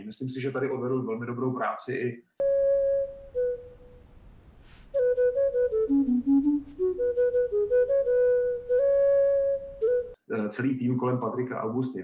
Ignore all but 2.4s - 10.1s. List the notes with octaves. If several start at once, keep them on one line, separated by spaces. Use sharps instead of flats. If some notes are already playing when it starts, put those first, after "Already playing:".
Already playing: C#5
B4
C#5
B4
B4
C#5
B4
A4
C#4
B3
C#4
D4
F#4
B4
B4
B4
G#4
B4
C#5
B4
B4
C#5
A4
B4